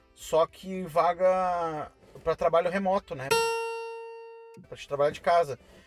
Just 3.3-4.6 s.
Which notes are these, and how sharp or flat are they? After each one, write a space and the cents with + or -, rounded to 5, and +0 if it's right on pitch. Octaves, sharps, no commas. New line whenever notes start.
A#4 -30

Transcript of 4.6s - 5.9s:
Para te trabalhar de casa.